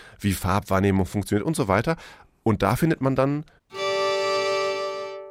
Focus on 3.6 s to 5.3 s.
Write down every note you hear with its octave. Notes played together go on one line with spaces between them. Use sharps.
G4 A4 D5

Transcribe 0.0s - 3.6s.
wie Farbwahrnehmung funktioniert und so weiter. Und da findet man dann